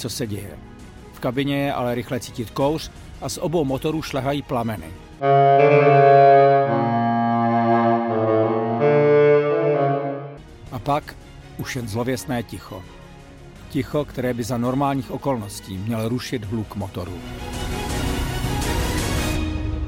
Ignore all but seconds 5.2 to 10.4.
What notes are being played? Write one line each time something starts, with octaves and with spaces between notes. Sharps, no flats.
C#3
D3
D3
C#3
A#2
A2
A2
A#2
D3
E3
D3
C#3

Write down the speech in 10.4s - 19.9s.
A pak už jen zlověstné ticho. Ticho, které by za normálních okolností měl rušit hluk motoru.